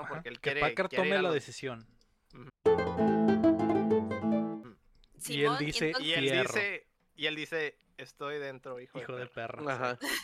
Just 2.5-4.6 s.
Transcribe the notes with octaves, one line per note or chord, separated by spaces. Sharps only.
F2 A4
C5
B4
E3 A3 C4
G4
F2 G4
E4
E3 A3 C4 F4
F4
G4
G2 A4
C5
E3 A3
D5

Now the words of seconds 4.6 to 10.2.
Y él dice- entonces- Y él dice, y él dice, estoy dentro, hijo, Hijo de de perra. perra. Ajá.